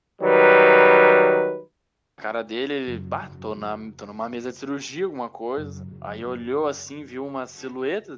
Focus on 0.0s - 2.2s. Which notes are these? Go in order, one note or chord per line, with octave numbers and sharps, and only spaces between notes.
D#3 F#3 G3 B4